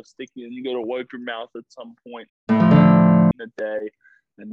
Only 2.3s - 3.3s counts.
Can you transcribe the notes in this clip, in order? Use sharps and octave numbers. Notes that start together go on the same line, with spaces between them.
A2
F3
D3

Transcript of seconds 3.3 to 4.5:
in the day, and